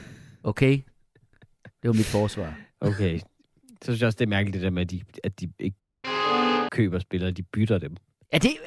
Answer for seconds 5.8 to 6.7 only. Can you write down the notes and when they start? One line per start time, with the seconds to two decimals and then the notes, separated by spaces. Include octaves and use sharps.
6.05 C4 G#4
6.24 D3 B3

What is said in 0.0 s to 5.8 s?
Okay? Det var mit forsvar. Okay. Så synes jeg også, det er mærkeligt det der med, at de, at de ikke